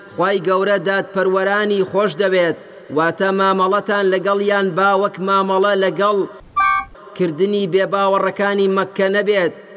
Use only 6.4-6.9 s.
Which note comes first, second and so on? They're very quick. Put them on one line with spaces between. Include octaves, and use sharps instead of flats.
D6 G5 C#6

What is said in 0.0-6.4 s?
خی گەورە دادپەروەرانی خۆش دەبێت. واتە مامەڵەتان لەگەڵیان با وەک مامەڵە لەگەڵ